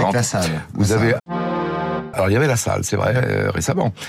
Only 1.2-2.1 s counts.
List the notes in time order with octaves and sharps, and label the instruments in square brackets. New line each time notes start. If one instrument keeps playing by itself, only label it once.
[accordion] D#2 F3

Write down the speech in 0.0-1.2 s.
Avec la salle. Vous la avez, salle.